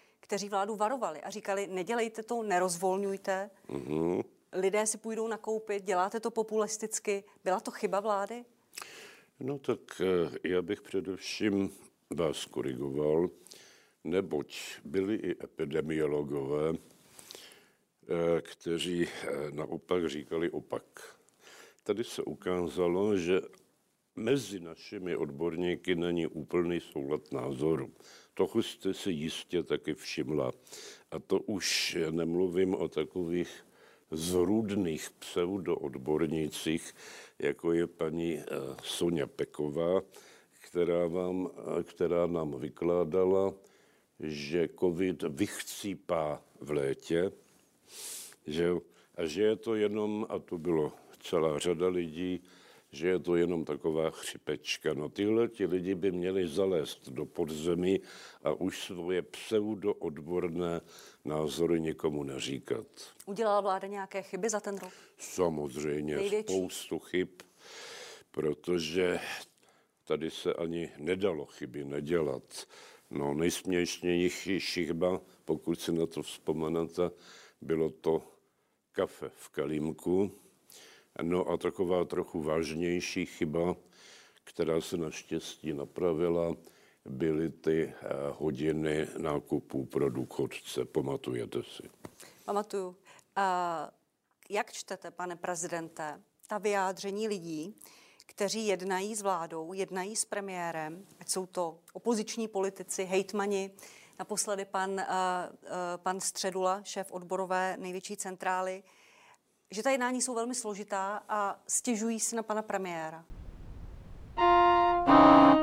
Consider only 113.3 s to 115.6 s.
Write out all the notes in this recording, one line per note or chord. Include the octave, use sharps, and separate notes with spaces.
F4 A#5
C#3 E3 C4 C#4 D#4